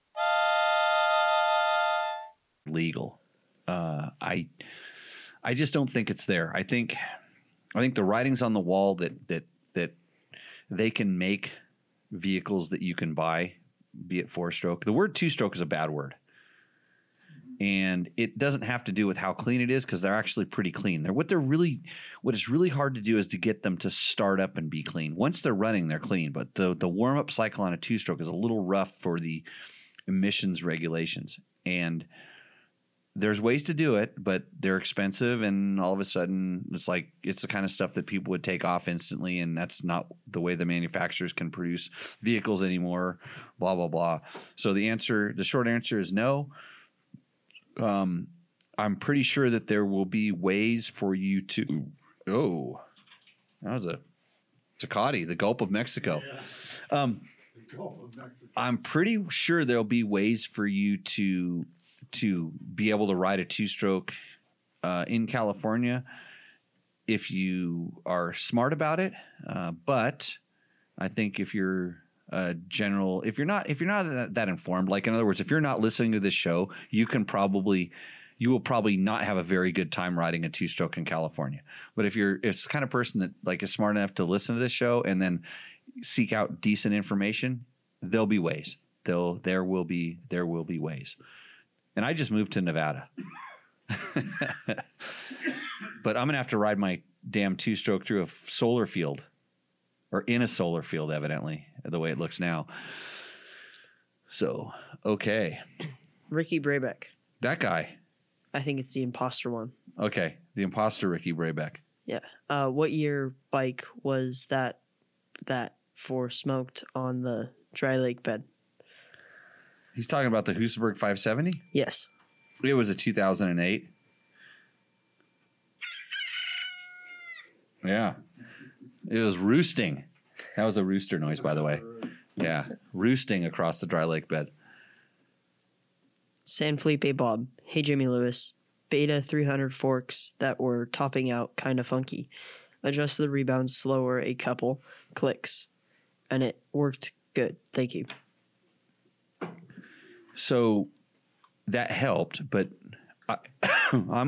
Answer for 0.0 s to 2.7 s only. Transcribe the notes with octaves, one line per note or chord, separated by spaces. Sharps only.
D#5 F5 A5